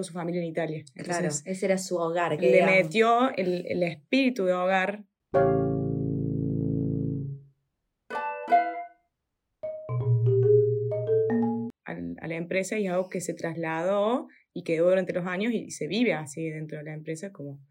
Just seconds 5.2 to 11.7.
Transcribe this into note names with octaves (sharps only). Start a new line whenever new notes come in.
A1 C#3 G4 C#5 F5
B4 D5 A5
E4 B4 F5
D#5
B2
A#2
G4
G#4
D#5
A4
A#3
G#5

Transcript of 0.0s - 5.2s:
su familia en Italia. claro, ese era su hogar. le metió el, el, espíritu de hogar